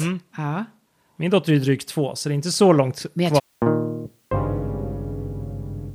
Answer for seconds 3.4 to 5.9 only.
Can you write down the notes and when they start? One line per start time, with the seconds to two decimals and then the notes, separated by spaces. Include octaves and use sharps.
3.62 A#2 D#3
4.31 G#1 G2 C#3 C5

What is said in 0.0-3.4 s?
Mm. Ja. Min dotter är drygt två, så det är inte så långt Men jag kvar.